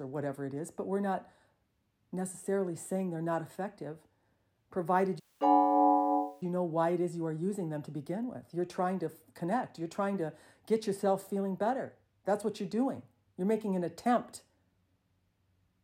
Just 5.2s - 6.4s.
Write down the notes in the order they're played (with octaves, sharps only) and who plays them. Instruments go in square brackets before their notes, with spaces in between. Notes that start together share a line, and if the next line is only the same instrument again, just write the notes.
[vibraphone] D4 A4 C#5 F#5 G#5 B5